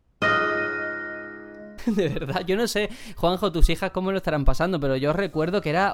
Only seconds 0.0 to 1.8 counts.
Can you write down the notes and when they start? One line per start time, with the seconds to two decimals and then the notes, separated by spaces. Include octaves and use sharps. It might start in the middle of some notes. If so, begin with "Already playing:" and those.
0.22 C#2 G#2 D#5 F6 F#6 A#6